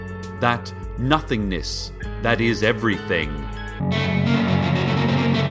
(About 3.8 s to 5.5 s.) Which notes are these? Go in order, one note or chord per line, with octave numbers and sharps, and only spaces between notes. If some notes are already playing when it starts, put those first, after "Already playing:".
Already playing: F#2 C#3
A3
A#3
F#2 C#3 A3
F#3
F3
F#3
A3
A#3
C4
A#3
A3